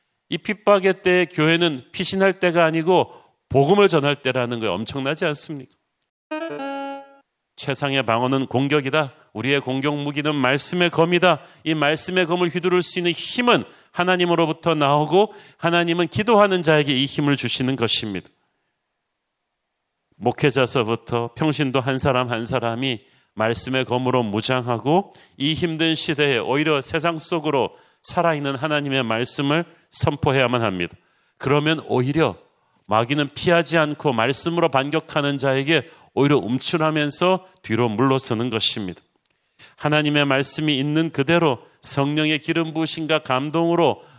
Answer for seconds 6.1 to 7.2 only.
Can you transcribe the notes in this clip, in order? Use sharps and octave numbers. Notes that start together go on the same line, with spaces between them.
D#4
E4
D3
C#4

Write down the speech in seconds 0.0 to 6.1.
이 핍박의 때 교회는 피신할 때가 아니고 복음을 전할 때라는 거에 엄청나지 않습니까?